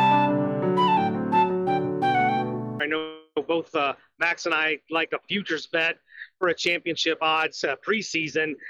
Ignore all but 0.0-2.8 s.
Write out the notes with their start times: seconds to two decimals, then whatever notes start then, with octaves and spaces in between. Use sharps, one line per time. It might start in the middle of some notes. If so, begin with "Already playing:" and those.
Already playing: C3 G3 A5
0.11 D4
0.28 D3
0.45 D3
0.62 F#3
0.77 F#3 B5
0.88 A5
0.97 A2 G5
1.15 C4
1.32 F#3 A5
1.50 F#3
1.67 D3 G5
1.84 D3
2.02 B2 G5
2.14 A3 F#5
2.29 G5
2.36 B2
2.53 B2